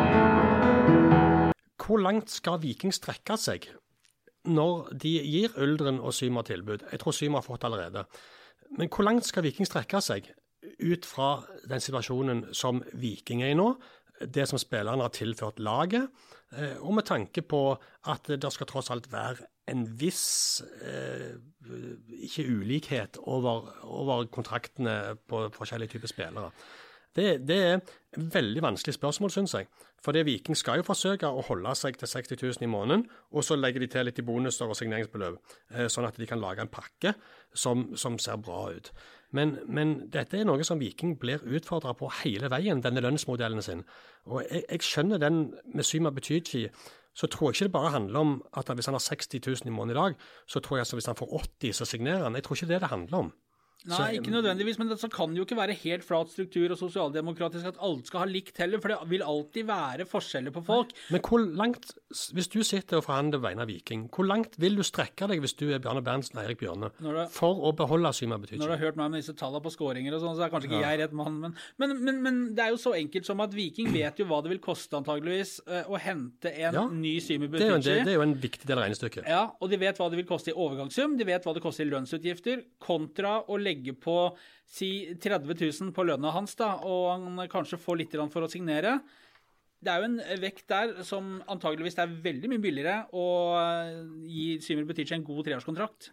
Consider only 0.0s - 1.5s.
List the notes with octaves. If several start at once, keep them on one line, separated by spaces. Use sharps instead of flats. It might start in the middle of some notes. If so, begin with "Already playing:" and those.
Already playing: F#1 E2 C#3 A3
A3
E1
B3
E3
E2